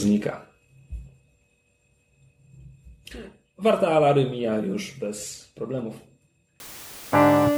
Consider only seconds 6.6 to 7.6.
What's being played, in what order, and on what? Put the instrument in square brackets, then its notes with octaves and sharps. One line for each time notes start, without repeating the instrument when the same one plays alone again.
[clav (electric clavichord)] G#2 D3 G4 [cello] D4